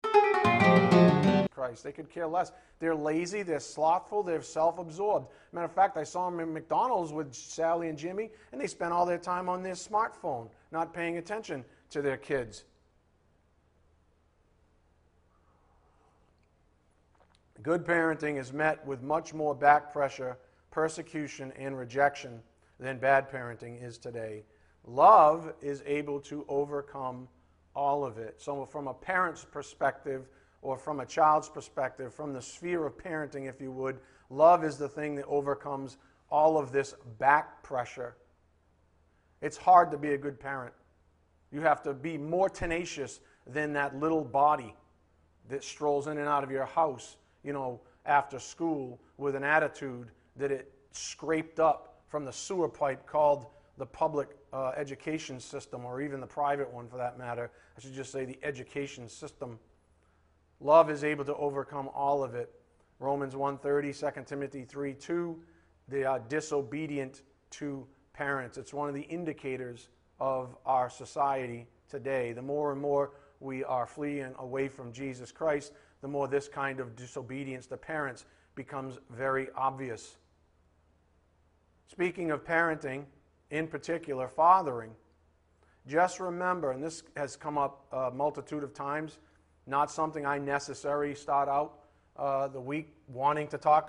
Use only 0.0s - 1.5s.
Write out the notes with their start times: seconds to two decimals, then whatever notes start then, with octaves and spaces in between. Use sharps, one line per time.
0.04 A4
0.14 G#4
0.24 G4
0.34 F#4
0.44 A#2 F4
0.60 F3 G#3 G4
0.76 A#2
0.91 F3 G#3 F#4
1.08 D3
1.23 G3 B3